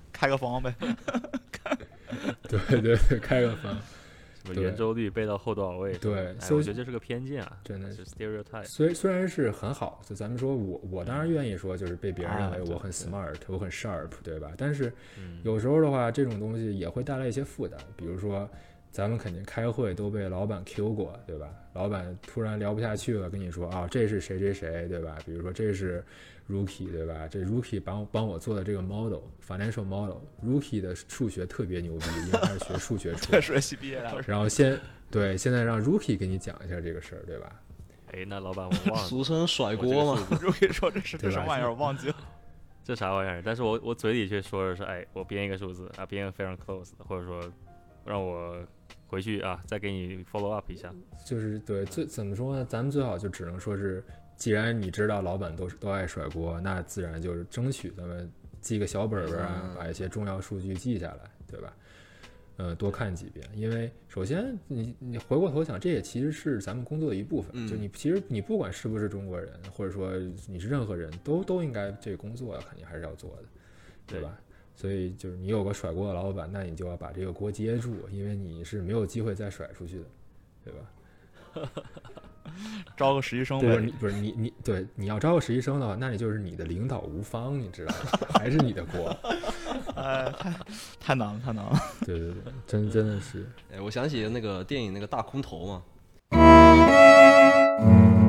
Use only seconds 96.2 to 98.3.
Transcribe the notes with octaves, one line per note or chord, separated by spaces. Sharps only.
D#2 E4
C#4 E5
F#2 A2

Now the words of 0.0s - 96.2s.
开个房呗，对对对，开个房，什么圆周率背到后多少位？哎，对所以我觉得这是个偏见啊，真的是 stereotype。虽虽然是很好，就咱们说我我当然愿意说，就是被别人认为我很 smart，、我很 sharp，对吧？但是嗯，有时候的话，这种东西也会带来一些负担，比如说。咱们肯定开会都被老板 Q 过，对吧？老板突然聊不下去了，跟你说啊，这是谁谁谁，对吧？比如说这是 Rookie，对吧？这 Rookie 帮我帮我做的这个 model financial model，Rookie 的数学特别牛逼，因为他是学数学出来的。水系毕业的，然后先 对，现在让 Rookie 给你讲一下这个事儿，对吧？哎，那老板我忘了 俗称甩锅嘛。Rookie 说这是这什么玩意儿，我忘记了。这啥玩意儿，但是我我嘴里却说的是，哎，我编一个数字啊，编一个非常 close 的，或者说 让我 回去啊，再给你 follow up 一下。就是对最怎么说呢？咱们最好就只能说是，既然你知道老板都是都爱甩锅，那自然就是争取咱们记个小本本啊，把一些重要数据记下来，对吧？呃，多看几遍，因为首先你你回过头想，这也其实是咱们工作的一部分。就你其实你不管是不是中国人，或者说你是任何人都都应该这工作肯定还是要做的，对吧？所以就是你有个甩锅的老板，那你就要把这个锅接住，因为你是没有机会再甩出去的，对吧？招个实习生不是呗你，不是你你对你要招个实习生的话，那你就是你的领导无方，你知道吗？还是你的锅。哎，太太难了，太难了。对对对，真真的是，哎，我想起那个电影那个大空头嘛，